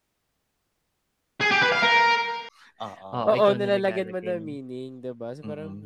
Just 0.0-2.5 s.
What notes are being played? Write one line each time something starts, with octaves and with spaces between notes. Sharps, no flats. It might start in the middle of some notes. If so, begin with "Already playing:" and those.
G#4
G4
B4
F5
A#4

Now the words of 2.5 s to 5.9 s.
Oo. Oo, Oo, ikaw na nilalagyan mo ng meaning, diba? So parang, Mm.